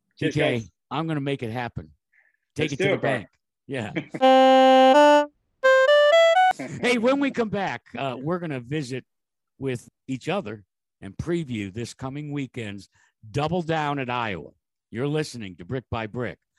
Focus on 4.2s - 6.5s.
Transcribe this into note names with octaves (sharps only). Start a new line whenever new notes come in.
C4
D4
C5
D5
E5
F#5